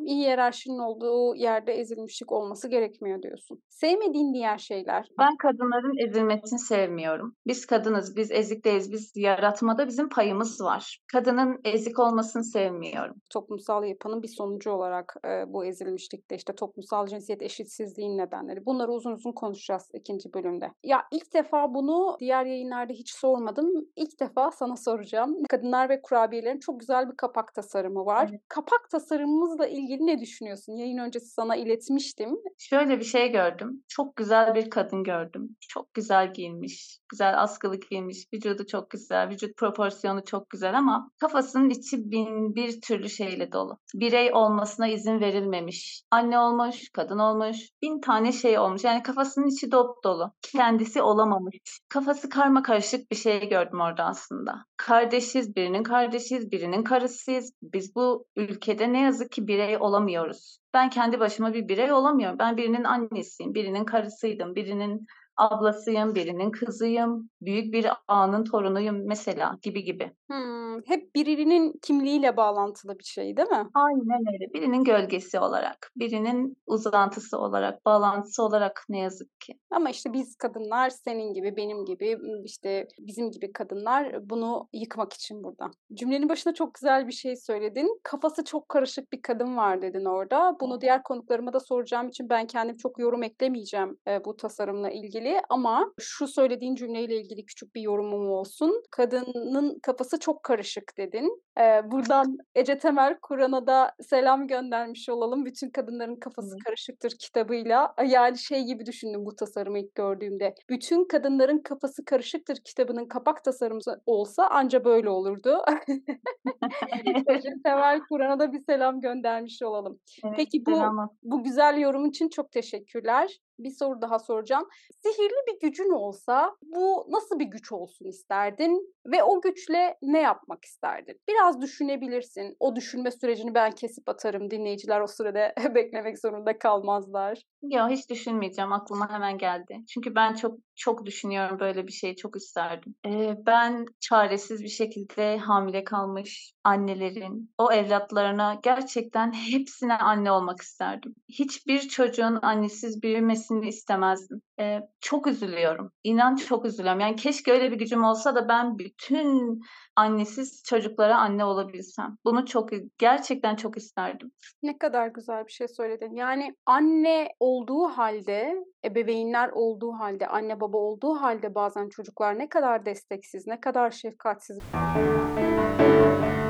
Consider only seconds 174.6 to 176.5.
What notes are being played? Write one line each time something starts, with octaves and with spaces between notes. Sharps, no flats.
E2
D3 A3
D3
A3
E4
G2
D3 A3 C#4 E4
G2
D3 A3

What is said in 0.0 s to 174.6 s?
iyi hiyerarşinin olduğu yerde ezilmişlik olması gerekmiyor diyorsun. Sevmediğin diğer şeyler. Ben kadınların ezilmesini sevmiyorum. Biz kadınız, biz ezik değiliz. Biz yaratmada bizim payımız var. Kadının ezik olmasını sevmiyorum. toplumsal yapının bir sonucu olarak e, bu ezilmişlikte işte toplumsal cinsiyet eşitsizliğin nedenleri. Bunları uzun uzun konuşacağız ikinci bölümde. Ya ilk defa bunu diğer yayınlarda hiç sormadım. İlk defa sana soracağım. Kadınlar ve kurabiyelerin çok güzel bir kapak tasarımı var. Evet. Kapak tasarımımızla ilgili ne düşünüyorsun? Yayın öncesi sana iletmiştim. Şöyle bir şey gördüm. Çok güzel bir kadın gördüm. Çok güzel giyinmiş. Güzel askılı giyinmiş. Vücudu çok güzel. Vücut proporsiyonu çok güzel ama kafasının içi bin bir türlü şeyle dolu. Birey olmasına izin verilmemiş. Anne olmuş, kadın olmuş. Bin tane şey olmuş. Yani kafasının içi dop dolu. Kendisi olamamış. Kafası karma karışık bir şey gördüm orada aslında. Kardeşiz, birinin kardeşiz, birinin karısıyız. Biz bu ülkede ne yazık ki birey olamıyoruz. Ben kendi başıma bir birey olamıyorum. Ben birinin annesiyim, birinin karısıydım, birinin ablasıyım, birinin kızıyım, büyük bir ağanın torunuyum mesela gibi gibi. Hmm, hep birinin kimliğiyle bağlantılı bir şey değil mi? Aynen öyle. Birinin gölgesi olarak, birinin uzantısı olarak, bağlantısı olarak ne yazık ki. Ama işte biz kadınlar senin gibi, benim gibi, işte bizim gibi kadınlar bunu yıkmak için burada. Cümlenin başında çok güzel bir şey söyledin. Kafası çok karışık bir kadın var dedin orada. Bunu diğer konuklarıma da soracağım için ben kendim çok yorum eklemeyeceğim bu tasarımla ilgili. Ama şu söylediğin cümleyle ilgili küçük bir yorumum olsun. Kadının kafası çok karışık dedin. E, buradan Ece Temel Kur'an'a da selam göndermiş olalım. Bütün kadınların kafası karışıktır kitabıyla. Yani şey gibi düşündüm bu tasarımı ilk gördüğümde. Bütün kadınların kafası karışıktır kitabının kapak tasarımı olsa anca böyle olurdu. Ece Temel Kur'an'a da bir selam göndermiş olalım. Evet, Peki bu bu güzel yorum için çok teşekkürler. Bir soru daha soracağım. Sihirli bir gücün olsa bu nasıl bir güç olsun isterdin ve o güçle ne yapmak isterdin? Biraz düşünebilirsin. O düşünme sürecini ben kesip atarım. Dinleyiciler o sürede beklemek zorunda kalmazlar. Ya hiç düşünmeyeceğim. Aklıma hemen geldi. Çünkü ben çok çok düşünüyorum böyle bir şeyi. Çok isterdim. Ee, ben çaresiz bir şekilde hamile kalmış annelerin o evlatlarına gerçekten hepsine anne olmak isterdim. Hiçbir çocuğun annesiz büyümesini istemezdim. Ee, çok üzülüyorum. İnan çok üzülüyorum. Yani keşke öyle bir gücüm olsa da ben bütün annesiz çocuklara anne olabilsem. Bunu çok gerçekten çok isterdim. Ne kadar güzel bir şey söyledin. Yani anne olduğu halde, ebeveynler olduğu halde, anne baba olduğu halde bazen çocuklar ne kadar desteksiz, ne kadar şefkatsiz